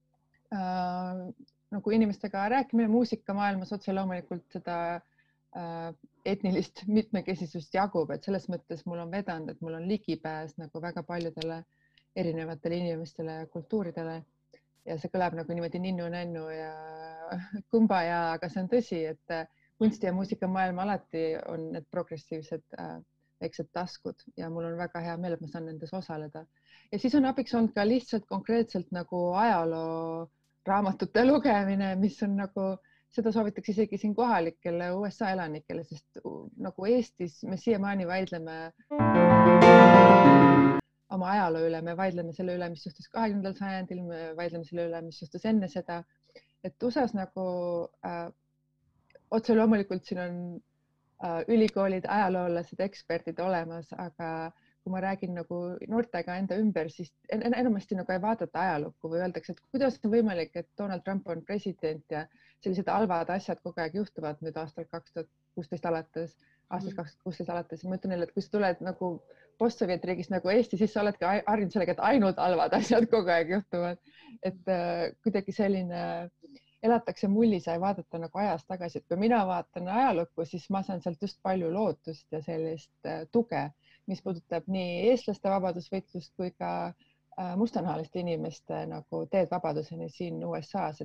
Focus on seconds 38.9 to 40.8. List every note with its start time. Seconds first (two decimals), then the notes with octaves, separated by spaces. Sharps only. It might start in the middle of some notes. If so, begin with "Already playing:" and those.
Already playing: D4
38.99 A2
39.14 F3
39.30 A2
39.46 F3
39.61 F3 A#3 F4
39.78 G3
39.94 G3
40.09 G3
40.25 C#3
40.41 C#3
40.57 C#3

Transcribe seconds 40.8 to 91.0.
oma ajaloo üle, me vaidleme selle üle, mis juhtus kahekümnendal sajandil, me vaidleme selle üle, mis juhtus enne seda. Et USA-s nagu äh, otse loomulikult siin on äh, ülikoolid, ajaloolased, eksperdid olemas, aga kui ma räägin nagu noortega enda ümber, siis en enamasti nagu ei vaadata ajalukku või öeldakse, et kuidas on võimalik, et Donald Trump on president ja sellised halvad asjad kogu aeg juhtuvad nüüd aastal kaks tuhat kuusteist alates, aastast kaks tuhat kuusteist alates ma ütlen neile, et kui sa tuled nagu postsovjetriigist nagu Eesti, siis sa oledki harjunud sellega, et ainult halvad asjad kogu aeg juhtuvad. et äh, kuidagi selline elatakse mullis ja ei vaadata nagu ajas tagasi, et kui mina vaatan ajalukku, siis ma saan sealt just palju lootust ja sellist äh, tuge, mis puudutab nii eestlaste vabadusvõitlust kui ka äh, mustanahaliste inimeste nagu teed vabaduseni siin USA-s,